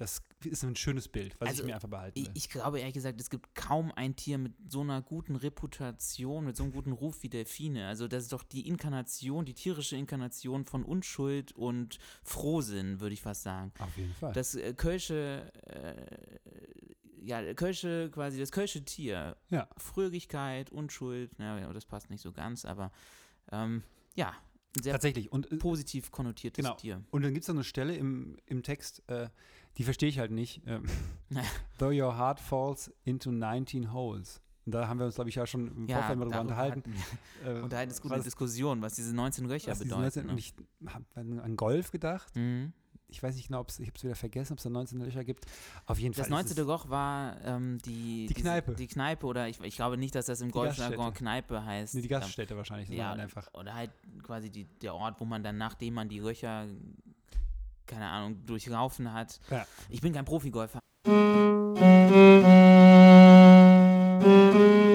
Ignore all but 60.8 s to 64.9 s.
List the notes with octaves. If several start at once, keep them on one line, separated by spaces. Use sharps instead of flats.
G#3
F#3
G3
F#3
G3
G#3